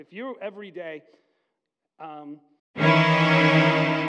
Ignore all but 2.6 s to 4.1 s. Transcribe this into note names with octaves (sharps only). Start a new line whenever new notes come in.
D#3 E3 C#4 D#4 E4